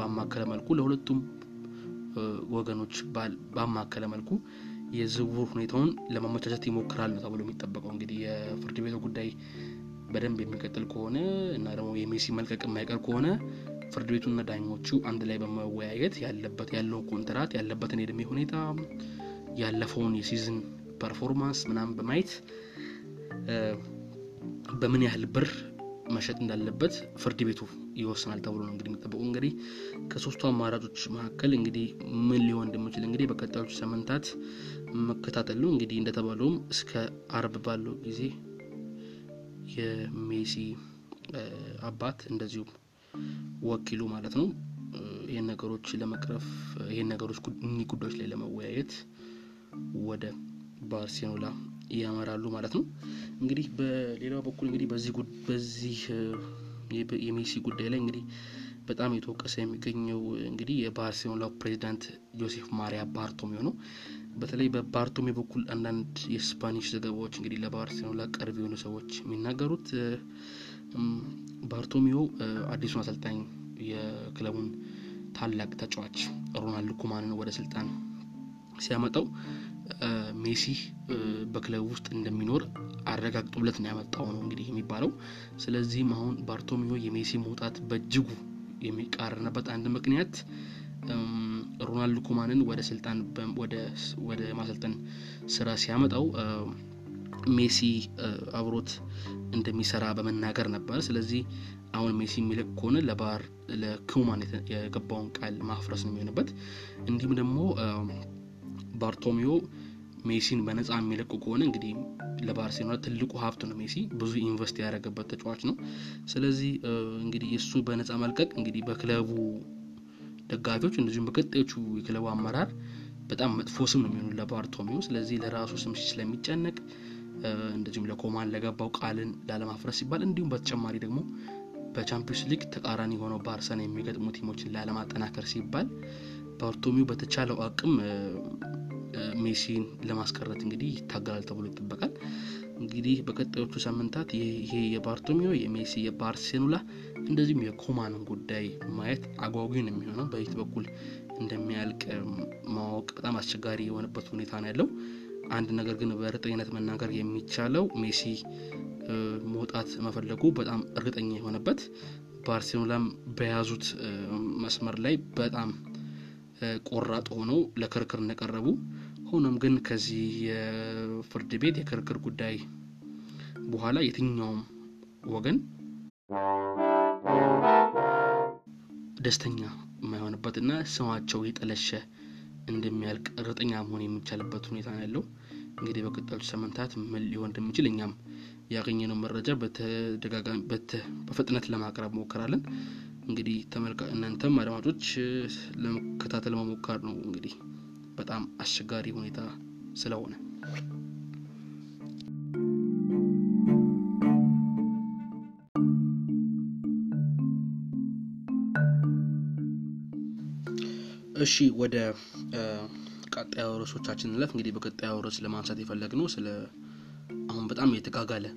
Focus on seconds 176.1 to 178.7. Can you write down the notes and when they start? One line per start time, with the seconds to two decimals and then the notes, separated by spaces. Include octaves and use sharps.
176.31 G2
176.76 G3 D4 E4
177.24 A1 G2 C#3
177.62 A3 B3 E4 G4 A4 A#4
177.94 C2 D3 F4 A#4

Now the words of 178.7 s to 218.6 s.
ደስተኛ የማይሆንበትና ስማቸው የጠለሸ እንደሚያልቅ እርግጠኛ መሆን የሚቻልበት ሁኔታ ነው ያለው። እንግዲህ በቀጣዮቹ ሳምንታት ምን ሊሆን እንደሚችል እኛም ያገኘነው መረጃ በፍጥነት ለማቅረብ ሞክራለን። እንግዲህ ተመልካ እናንተም አድማጮች ለመከታተል መሞከር ነው እንግዲህ በጣም አስቸጋሪ ሁኔታ ስለሆነ እሺ ወደ ቀጣዩ ርዕሶቻችን እንለፍ። እንግዲህ በቀጣዩ ርዕስ ለማንሳት የፈለግነው ስለ አሁን በጣም የተጋጋለ